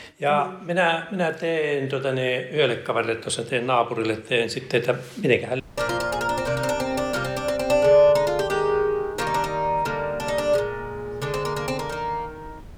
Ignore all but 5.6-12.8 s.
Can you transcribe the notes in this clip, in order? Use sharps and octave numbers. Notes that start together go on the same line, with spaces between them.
A#2 F3 A#3 D4
F4
F4
G#4
A#4
D4
C4
C3 D#3 A#3 D4
D#4
C4
D4
C4
D4
C3 G3 A#3 F4
C4
D4
C4
C4
D4
D3 G#3
D#4
F4
G4
D#3 G#3 G4
D#3 G3 A#3 F4
D#4
D4
D#4
D3 G3 A#3
D4
D#4
D4
A#2 F3 G#3
D3 G#3 D4
C4
A#3
A#3
C4
A#3
D#3 A#3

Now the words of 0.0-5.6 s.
Ja mm. minä, minä teen tuota, ne, yhdelle kaverille tuossa, teen naapurille, teen sitten, että mitenkä hän